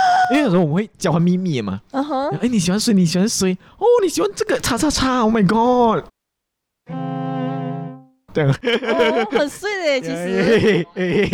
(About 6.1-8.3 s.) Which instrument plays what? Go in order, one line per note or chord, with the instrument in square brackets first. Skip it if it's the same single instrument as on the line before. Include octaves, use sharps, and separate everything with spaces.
[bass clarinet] C#3 [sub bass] E3 [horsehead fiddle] C4